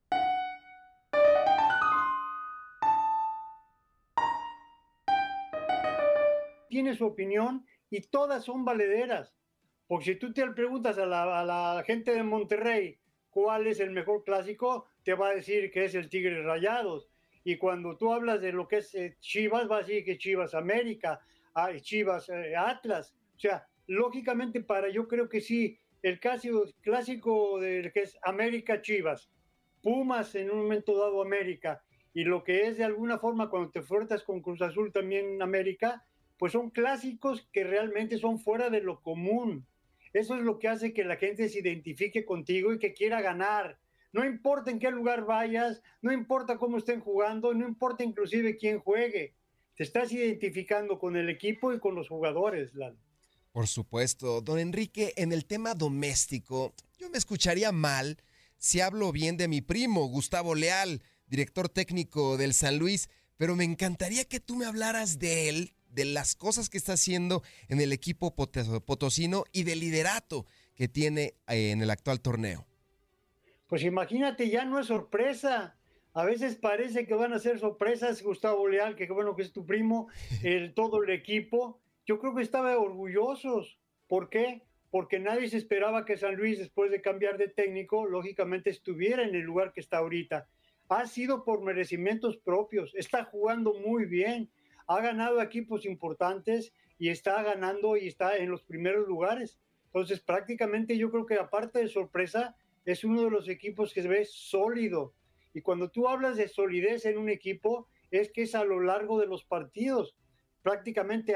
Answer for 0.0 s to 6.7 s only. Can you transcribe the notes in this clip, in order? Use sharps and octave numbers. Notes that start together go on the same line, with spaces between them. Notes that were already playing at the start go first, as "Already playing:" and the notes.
F#5
D5
D#5
F#5
G5
A5
F#6
D#6
C6
A5
A#5
G5
D#5
F#5
D#5
D5
D5